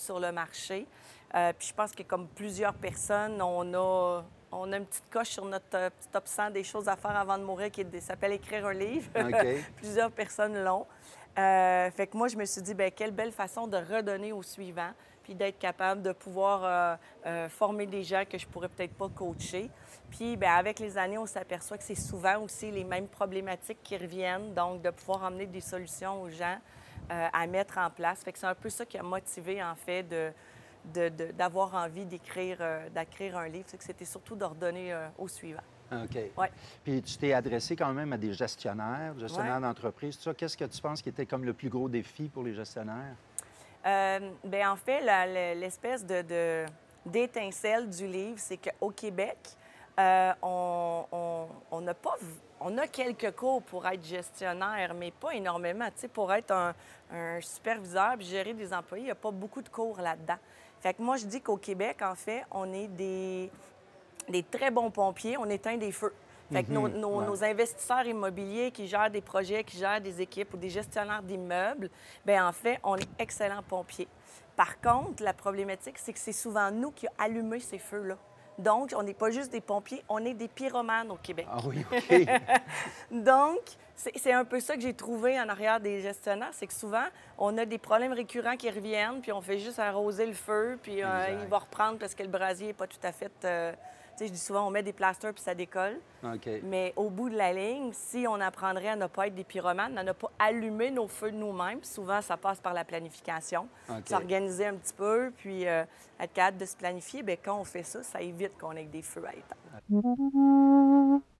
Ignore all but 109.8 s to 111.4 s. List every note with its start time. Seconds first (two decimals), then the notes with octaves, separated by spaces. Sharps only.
109.89 G#3
110.03 B3
110.18 C#4
110.33 C#4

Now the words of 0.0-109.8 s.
sur le marché. Euh, puis je pense que comme plusieurs personnes, on a, on a une petite coche sur notre euh, top 100 des choses à faire avant de mourir qui s'appelle écrire un livre. Plusieurs personnes l'ont. Euh, fait que moi, je me suis dit, ben quelle belle façon de redonner au suivant, puis d'être capable de pouvoir euh, euh, former des gens que je pourrais peut-être pas coacher. Puis, ben avec les années, on s'aperçoit que c'est souvent aussi les mêmes problématiques qui reviennent, donc de pouvoir emmener des solutions aux gens euh, à mettre en place. Fait que c'est un peu ça qui a motivé, en fait, de de- de- d'avoir envie d'écrire euh, d'écrire un livre. C'est que c'était surtout de redonner euh, au suivant. OK. Ouais. Puis tu t'es adressé quand même à des gestionnaires, gestionnaires Ouais. d'entreprise, tout ça. Qu'est-ce que tu penses qui était comme le plus gros défi pour les gestionnaires? Euh, ben, en fait, la- la- l'espèce de- d'étincelle du livre, c'est qu'au Québec, euh, on on- on n'a pas... On a quelques cours pour être gestionnaire, mais pas énormément. Tu sais, pour être un, un superviseur puis gérer des employés, il n'y a pas beaucoup de cours là-dedans. Fait que moi, je dis qu'au Québec, en fait, on est des, des très bons pompiers, on éteint des feux. Fait que nos, nos- ouais. nos investisseurs immobiliers qui gèrent des projets, qui gèrent des équipes ou des gestionnaires d'immeubles, bien, en fait, on est excellents pompiers. Par contre, la problématique, c'est que c'est souvent nous qui allumé ces feux-là. Donc, on n'est pas juste des pompiers, on est des pyromanes au Québec. Ah oui, OK. Donc, C'est un peu ça que j'ai trouvé en arrière des gestionnaires, c'est que souvent, on a des problèmes récurrents qui reviennent, puis on fait juste arroser le feu, puis euh, il va reprendre parce que le brasier n'est pas tout à fait... Euh, tu sais, je dis souvent, on met des plasters puis ça décolle. Mais au bout de la ligne, si on apprendrait à ne pas être des pyromanes, à ne pas allumer nos feux de nous-mêmes, souvent, ça passe par la planification. S'organiser un petit peu, puis euh, être capable de se planifier, bien, quand on fait ça, ça évite qu'on ait des feux à éteindre.